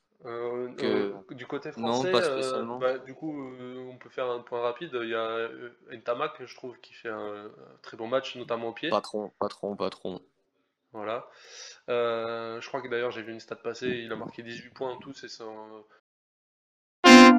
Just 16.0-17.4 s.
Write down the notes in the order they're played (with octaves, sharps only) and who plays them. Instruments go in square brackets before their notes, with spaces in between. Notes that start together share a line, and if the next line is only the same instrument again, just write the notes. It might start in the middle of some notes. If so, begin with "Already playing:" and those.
[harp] B3 D4 F5 [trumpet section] C4 F4